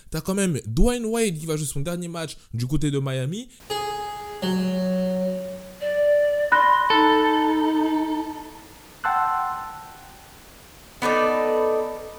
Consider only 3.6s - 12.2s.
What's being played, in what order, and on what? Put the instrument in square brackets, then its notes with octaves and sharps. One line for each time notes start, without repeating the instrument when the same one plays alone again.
[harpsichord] G#4
F#3
[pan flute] D5
[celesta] B5 F#6 A#6 [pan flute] C6
[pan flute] D#4 [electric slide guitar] A4
[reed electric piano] F#5 G5 A5 C6 E6 F#6
[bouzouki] B3 D#4 A4 D5